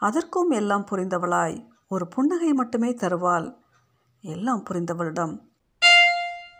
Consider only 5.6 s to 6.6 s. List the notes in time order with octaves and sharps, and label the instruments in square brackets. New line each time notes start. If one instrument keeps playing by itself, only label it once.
[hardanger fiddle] F5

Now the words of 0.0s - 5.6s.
அதற்கும் எல்லாம் புரிந்தவளாய் ஒரு புன்னகை மட்டுமே தருவாள். எல்லாம் புரிந்தவளிடம்